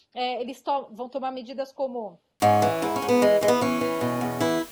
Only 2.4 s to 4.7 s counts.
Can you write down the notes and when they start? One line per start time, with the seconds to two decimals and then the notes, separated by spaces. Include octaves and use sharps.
2.42 G#2 C#4
2.62 E3
2.82 G#2 E4
2.96 C#4
3.02 G#2
3.09 B3
3.21 E3 G#3
3.41 E3 G#3
3.48 B3
3.61 E3 C#4
3.81 E3
4.01 B2
4.21 E2
4.40 E3 E4